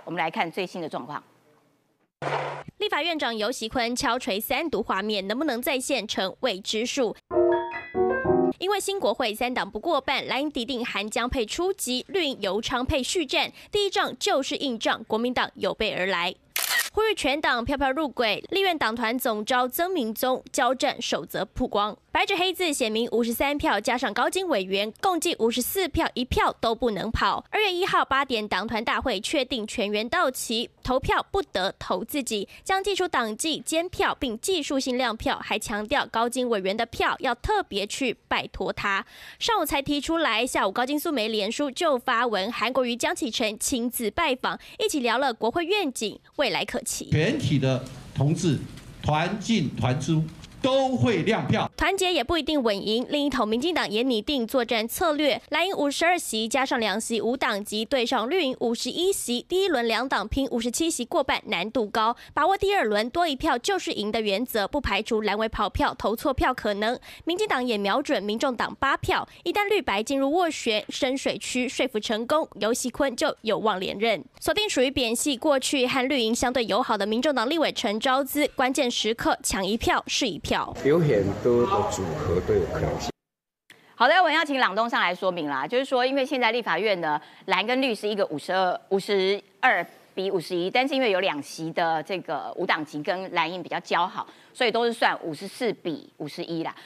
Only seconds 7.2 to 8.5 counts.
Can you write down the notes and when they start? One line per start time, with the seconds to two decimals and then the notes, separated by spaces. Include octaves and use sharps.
7.31 F4 A#4 D#5 E5
7.48 A#5 G#6
7.71 G#6 B6 D#7
7.94 A#3 F#4
8.10 C5
8.24 D#3 F3 C4 D#4 F#4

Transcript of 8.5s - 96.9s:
因为新国会三党不过半，蓝营敌定韩江配初级，绿营尤昌配续战，第一仗就是硬仗，国民党有备而来。呼吁全党飘飘入轨，立院党团总召曾明宗交战守则曝光，白纸黑字写明五十三票加上高金委员，共计五十四票，一票都不能跑。二月一号八点，党团大会确定全员到齐，投票不得投自己，将寄出党纪监票并技术性亮票，还强调高金委员的票要特别去拜托他。上午才提出来，下午高金素梅连书就发文，韩国瑜、江启臣亲自拜访，一起聊了国会愿景，未来可期。全体的同志团进团出，都会亮票。团结也不一定稳赢。另一头，民进党也拟定作战策略，蓝营五十二席加上两席无党籍，对上绿营五十一席，第一轮两党拼五十七席过半难度高，把握第二轮多一票就是赢的原则，不排除蓝为跑票、投错票可能。民进党也瞄准民众党八票，一旦绿白进入斡旋深水区，说服成功，尤熙坤就有望连任。锁定属于扁系过去和绿营相对友好的民众党立委陈昭资，关键时刻抢一票是一票。有很多的组合都有可能性。好的，我要请朗东上来说明啦，就是说，因为现在立法院呢，蓝跟绿是一个五十二五十二比五十一，但是因为有两席的这个无党籍跟蓝营比较交好，所以都是算五十四比五十一啦。